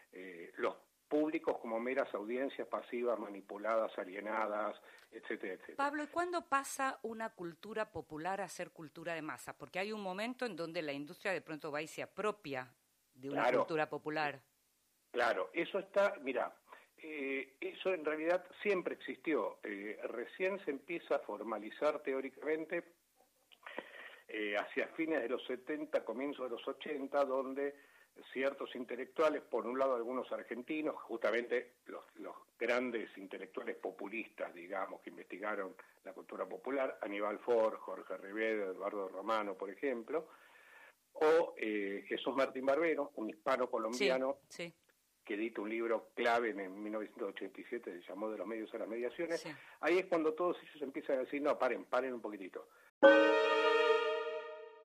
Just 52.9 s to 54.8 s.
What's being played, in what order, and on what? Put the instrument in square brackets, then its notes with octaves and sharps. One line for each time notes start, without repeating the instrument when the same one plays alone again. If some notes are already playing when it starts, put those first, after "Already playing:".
[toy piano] D#4 C#5 D6 [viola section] A4 A#4 D#5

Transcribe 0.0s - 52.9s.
eh, los públicos como meras audiencias pasivas, manipuladas, alienadas, etcétera, etcétera. Pablo, ¿y cuándo pasa una cultura popular a ser cultura de masa? Porque hay un momento en donde la industria de pronto va y se apropia de una cultura popular. Claro, eso está, mira, eh, eso en realidad siempre existió. Eh, recién se empieza a formalizar teóricamente hacia fines de los 70, comienzos de los 80, donde ciertos intelectuales, por un lado algunos argentinos, justamente los, grandes intelectuales populistas, digamos, que investigaron la cultura popular, Aníbal Ford, Jorge Rivera, Eduardo Romano, por ejemplo, o eh, Jesús Martín Barbero, un hispano colombiano que edita un libro clave en, 1987, se llamó De los medios a las mediaciones. Ahí es cuando todos ellos empiezan a decir, no, paren, paren un poquitito.